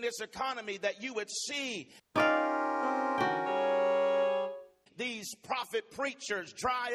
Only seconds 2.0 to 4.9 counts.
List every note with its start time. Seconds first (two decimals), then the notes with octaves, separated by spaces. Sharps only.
2.16 C#4 D#4 F4 G4 A#4 D5 F5
2.81 C4
3.18 D3 E3 F#4 G5
3.46 G3 G#4 C#5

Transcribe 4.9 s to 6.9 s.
these profit preachers dry